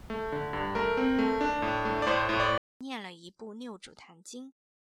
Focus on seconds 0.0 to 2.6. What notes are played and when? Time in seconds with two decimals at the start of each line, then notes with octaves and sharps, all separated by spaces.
0.10 A3
0.32 D3
0.53 G2
0.75 A3 A#4
0.97 C4
1.19 A3
1.41 D4
1.62 A2
1.85 A3
2.02 D5
2.07 A2 C5
2.29 A2
2.40 D5